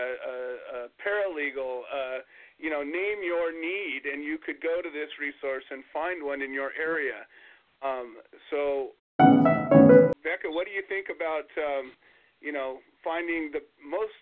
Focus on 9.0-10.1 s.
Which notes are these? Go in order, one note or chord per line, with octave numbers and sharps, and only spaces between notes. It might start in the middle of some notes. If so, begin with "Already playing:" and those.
C#3 E3 B3 F#5
E5
C#3 E3 B3 C#5
B4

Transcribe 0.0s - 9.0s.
a, a paralegal, uh, you know, name your need, and you could go to this resource and find one in your area. Um, so,